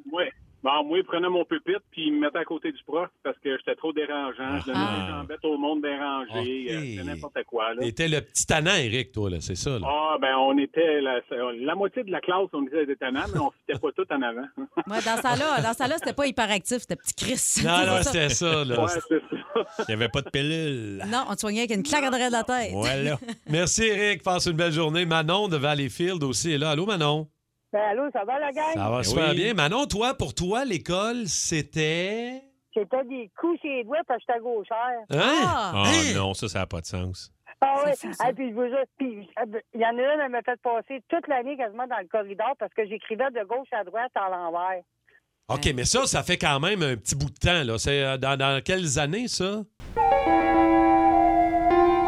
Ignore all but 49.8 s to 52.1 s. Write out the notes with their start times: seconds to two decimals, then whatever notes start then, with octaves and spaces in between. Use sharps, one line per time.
49.97 A#4 A5
50.02 G5
50.12 C#5
50.26 E4
50.40 E4
50.54 E4 G5
51.12 F5
51.70 F4 G5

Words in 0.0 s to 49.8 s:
ouais. Bon, moi, il prenait mon pupitre puis il me mettait à côté du prof parce que j'étais trop dérangeant. Je donnais Ah. des jambettes au monde dérangé. Ok. euh, C'était n'importe quoi, là. T'étais le petit tannant, Eric, toi, là, c'est ça. Là. Ah, ben, on était la, la moitié de la classe, on était des tannants, mais on fitait pas tout en avant. Ouais, dans ça là, dans ça là, c'était pas hyperactif, c'était petit Chris. Non, non, C'est ça. c'était ça. Là. ouais, c'est ça. Il n'y avait pas de pilule. Non, on te soignait avec une claque en arrière de la tête. Voilà. Merci, Eric. Passe une belle journée. Manon de Valleyfield aussi est là. Allô, Manon? Ben, allô, ça va, la gang? Ça va Ben super oui. bien. Manon, toi, pour toi, l'école, c'était... C'était des coups sur les doigts parce que j'étais gauchère. Hein? Ah! Hein? non, ça, ça n'a pas de sens. Ah ça. Ah, puis je veux juste- puis, il y en a une, elle m'a fait passer toute l'année quasiment dans le corridor parce que j'écrivais de gauche à droite en l'envers. OK, mais ça, ça fait quand même un petit bout de temps. là. C'est euh, dans, dans quelles années, ça?